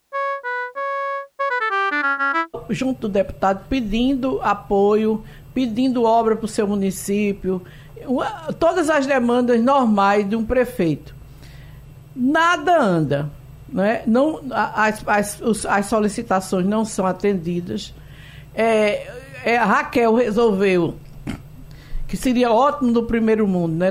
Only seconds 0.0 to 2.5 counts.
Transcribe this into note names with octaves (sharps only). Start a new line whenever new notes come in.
C#5
B4
C#5
C#5
B4
A4
G4
D4
C#4
C#4
E4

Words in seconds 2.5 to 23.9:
junto do deputado pedindo apoio, pedindo obra para o seu município, todas as demandas normais de um prefeito. Nada anda. Né? Não, as, as, as solicitações não são atendidas. É, é, a Raquel resolveu que seria ótimo no primeiro mundo, né?